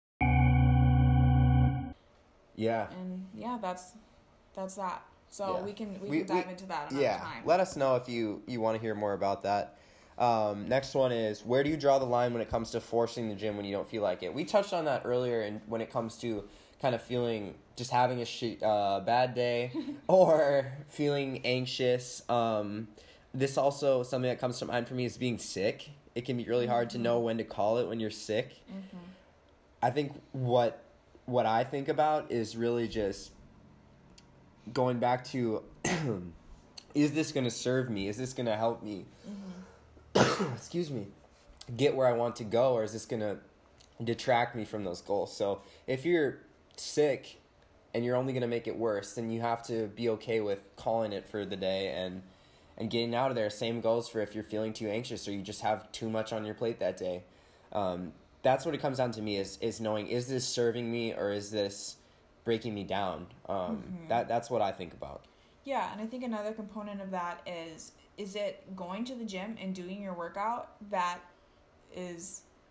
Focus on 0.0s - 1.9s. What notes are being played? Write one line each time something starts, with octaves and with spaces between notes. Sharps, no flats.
D2 C3 B3 C#4 F#5 G5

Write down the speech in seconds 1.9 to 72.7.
Yeah. And yeah, that's that's that. So Yeah. we can we, We- can dive we- into that yeah time. let us know if you you want to hear more about that um, next one is where do you draw the line when it comes to forcing the gym when you don't feel like it? We touched on that earlier and when it comes to kind of feeling just having a sh- uh, bad day or feeling anxious. Um, this also something that comes to mind for me is being sick. It can be really hard to know when to call it when you're sick. I think what what i think about is really just going back to is this going to serve me? Is this going to help me excuse me get where i want to go or is this to detract me from those goals? So if you're sick and you're only to make it worse then you have to be okay with calling it for the day and and getting out of there. Same goes for if you're feeling too anxious or you just have too much on your plate that day. Um, that's what it comes down to me is is knowing is this serving me or is this breaking me down? Um, that that's what i think about Yeah, and I think another component of that is is it going to the gym and doing your workout that is